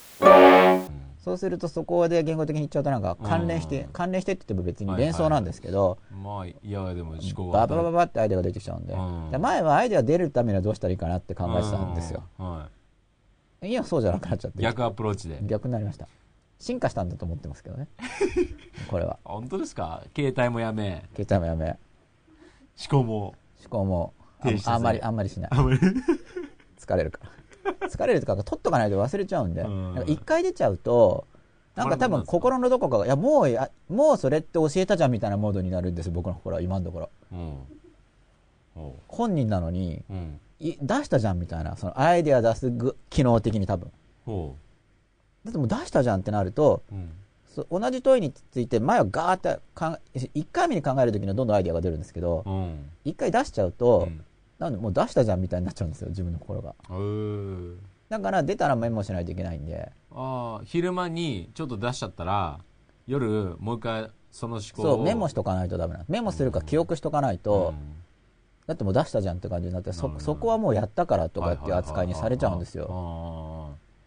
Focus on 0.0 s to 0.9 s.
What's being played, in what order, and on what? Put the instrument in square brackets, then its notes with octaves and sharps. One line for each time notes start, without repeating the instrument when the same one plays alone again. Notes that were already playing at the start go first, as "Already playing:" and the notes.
[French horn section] F#2 [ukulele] C#5 D5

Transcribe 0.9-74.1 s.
うんそうすると、そこで言語的に言っちゃうと、なんか関連して、うん関連してって言っても別に連想なんですけど、まあ、いや、でも思考が。バババババってアイデアが出てきちゃうんで。うんで前はアイデア出るためにはどうしたらいいかなって考えてたんですよ。うん。は今そうじゃなくなっちゃっい。て。逆アプローチで。逆になりました。進化したんだと思ってますけどね。これは。あ本当ですか？携帯もやめ、携帯もやめ、思考も。思考もああんまり、あんまりしない。あまり。疲れるから。疲れるとか、取っとかないと忘れちゃうんで。一回出ちゃうと、なんか多分心のどこかが、いや、もうや、もうそれって教えたじゃんみたいなモードになるんですよ、僕の心は、今のところ。本人なのに、うん。い出したじゃんみたいな、そのアイデア出すぐ機能的に多分。だってもう出したじゃんってなると、うん。そ同じ問いについて前はガーってかん、一回目に考えるときにはどんどんアイデアが出るんですけど、うん。一回出しちゃうと、うんなんでもう出したじゃんみたいになっちゃうんですよ、自分の心が。だから出たらメモしないといけないんで、ああ、昼間にちょっと出しちゃったら、夜もう一回その思考を。そう、メモしとかないとダメなんです。メモするか記憶しとかないと、だってもう出したじゃんって感じになって、そ、そこはもうやったからととかっていう扱いにされちゃうんですよ。よ。